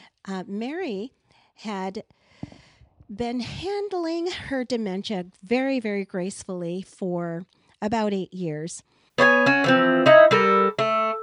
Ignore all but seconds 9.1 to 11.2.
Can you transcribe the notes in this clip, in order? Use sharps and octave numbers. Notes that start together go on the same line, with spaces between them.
B3 C#5 G5 G#5
C#4 F#4
E3 F3 C4
D#4 E4 A#5
G3 A4 A#4
A3